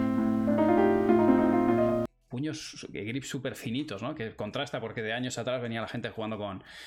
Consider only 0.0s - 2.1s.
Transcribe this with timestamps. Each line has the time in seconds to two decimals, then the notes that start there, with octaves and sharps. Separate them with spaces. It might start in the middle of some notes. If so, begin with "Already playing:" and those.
Already playing: A2 C4
0.18 A2
0.47 A2 D4
0.58 D#4
0.68 F4
0.77 A2 G4
1.09 A2 F4
1.19 D#4
1.28 C4
1.38 A2 D#4
1.53 F4
1.68 A#2 F4
1.78 D#5
1.89 D#5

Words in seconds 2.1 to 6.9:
puños, grips súper finitos, ¿no? Que contrasta porque de años atrás venía la gente jugando con,